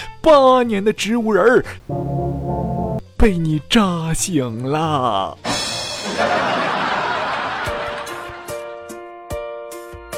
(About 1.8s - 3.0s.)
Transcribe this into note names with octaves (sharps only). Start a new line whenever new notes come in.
C#3 F3
C#2
C#3 F3
C#2
C3 F3 A3
C#2
C3 F3 A3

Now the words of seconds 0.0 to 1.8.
八年的植物人